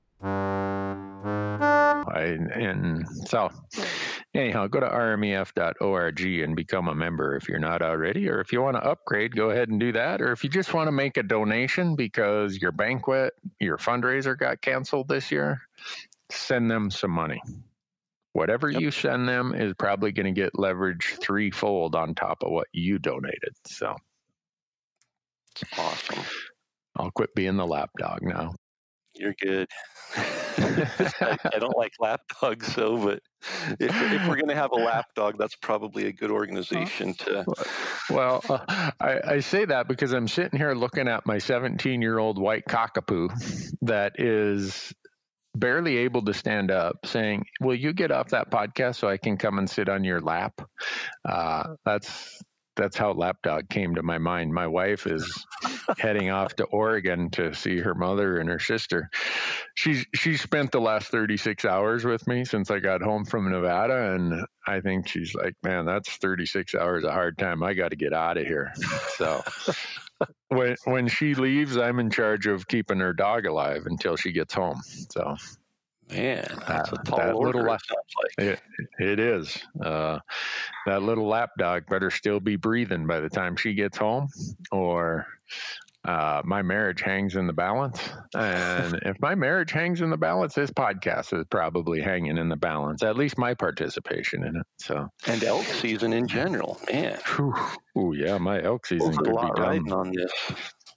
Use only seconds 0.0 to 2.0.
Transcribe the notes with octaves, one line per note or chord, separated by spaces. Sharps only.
G2
G#2
D4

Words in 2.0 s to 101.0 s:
I and so anyhow, go to rmef.org and become a member if you're not already. Or if you want to upgrade, go ahead and do that. Or if you just want to make a donation because your banquet, your fundraiser got canceled this year, send them some money. Whatever yep. you send them is probably going to get leverage threefold on top of what you donated. So awesome. I'll quit being the lapdog now. You're good. I, I, don't like lapdogs, so but if, if we're going to have a lapdog, that's probably a good organization to. Well, uh, I, I, say that because I'm sitting here looking at my 17 year old white cockapoo that is barely able to stand up, saying, "Will you get off that podcast so I can come and sit on your lap?" Uh, that's that's how lapdog came to my mind. My wife is heading off to Oregon to see her mother and her sister. She's she spent the last 36 hours with me since I got home from Nevada and I think she's like, "Man, that's 36 hours a hard time. I got to get out of here." So when when she leaves, I'm in charge of keeping her dog alive until she gets home. So Man, that's a tall that order. Little, like. it, it is. Uh, that little lapdog better still be breathing by the time she gets home, or uh, my marriage hangs in the balance. And if my marriage hangs in the balance, this podcast is probably hanging in the balance. At least my participation in it. So and elk season in general, man. Oh yeah, my elk season could be done. on this.